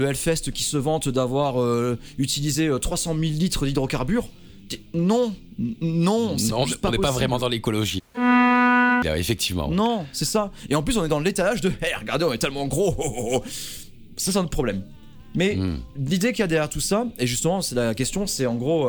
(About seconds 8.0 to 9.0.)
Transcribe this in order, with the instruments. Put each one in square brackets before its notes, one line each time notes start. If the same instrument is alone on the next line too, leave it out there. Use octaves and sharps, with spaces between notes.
[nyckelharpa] B3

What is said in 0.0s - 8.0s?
Hellfest qui se vante d'avoir euh, utilisé euh, 300 000 litres d'hydrocarbures. Non, non, Non, on n'est pas vraiment dans l'écologie